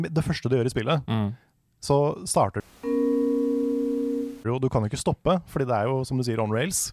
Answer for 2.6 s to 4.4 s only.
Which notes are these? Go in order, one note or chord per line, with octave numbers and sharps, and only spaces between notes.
B3 C#4 A#4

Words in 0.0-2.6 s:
det første du gjør i spillet, Mm. Så starter